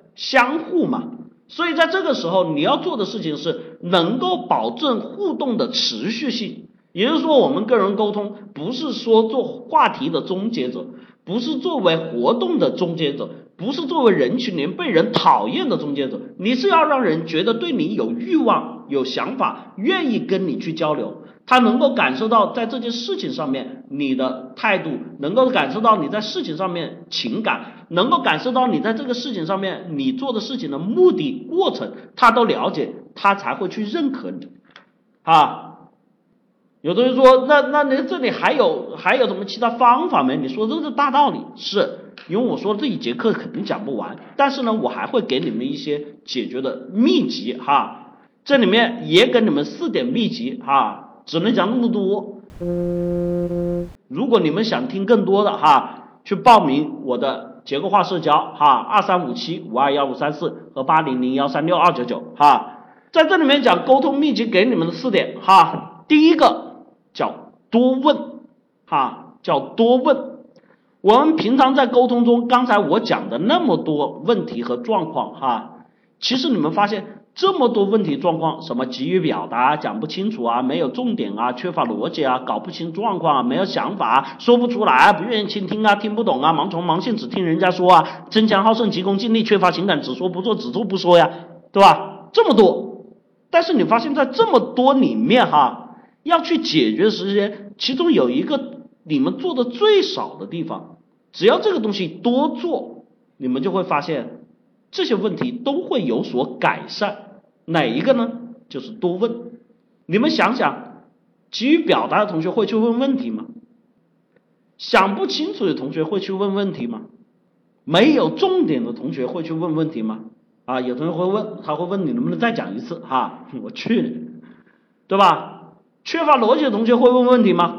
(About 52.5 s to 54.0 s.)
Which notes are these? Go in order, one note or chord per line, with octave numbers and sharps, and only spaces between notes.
F3
F3